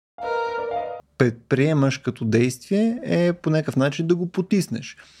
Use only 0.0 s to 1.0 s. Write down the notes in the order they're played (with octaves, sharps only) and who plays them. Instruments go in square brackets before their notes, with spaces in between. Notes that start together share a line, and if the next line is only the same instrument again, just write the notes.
[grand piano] F5
[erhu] A#4 [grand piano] B4 D#5
[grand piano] B4
A#4 D5
F5
B4 D#5